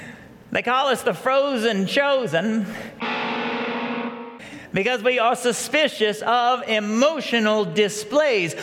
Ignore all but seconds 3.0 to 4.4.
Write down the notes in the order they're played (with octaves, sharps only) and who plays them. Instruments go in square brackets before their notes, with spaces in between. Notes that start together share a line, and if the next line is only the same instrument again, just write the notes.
[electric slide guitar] A#3 B3 C#4 A4 A#4